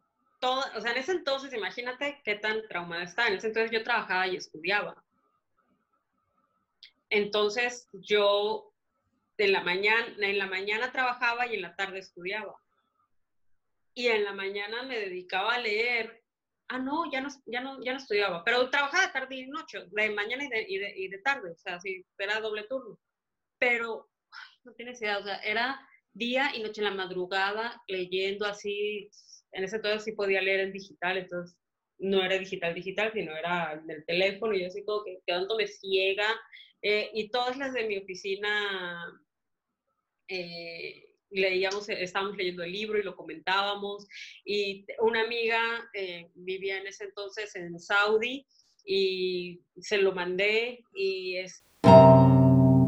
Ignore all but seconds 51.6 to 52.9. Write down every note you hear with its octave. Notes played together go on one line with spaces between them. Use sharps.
F#2 C3 A#5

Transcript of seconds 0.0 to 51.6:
todo, o sea, en ese entonces, imagínate qué tan traumada está. En ese entonces yo trabajaba y estudiaba. Entonces yo en la mañana, en la mañana trabajaba y en la tarde estudiaba. Y en la mañana me dedicaba a leer. Ah, no, ya no, ya no, ya no estudiaba, pero trabajaba de tarde y noche, de mañana y de, y de, y de tarde, o sea, sí, era doble turno. Pero no tienes idea, o sea, era día y noche en la madrugada leyendo así. En ese entonces sí podía leer en digital, entonces no era digital digital, sino era del teléfono, y yo así como que quedándome ciega. Eh, y todas las de mi oficina eh, leíamos, estábamos leyendo el libro y lo comentábamos. Y una amiga eh, vivía en ese entonces en Saudi y se lo mandé y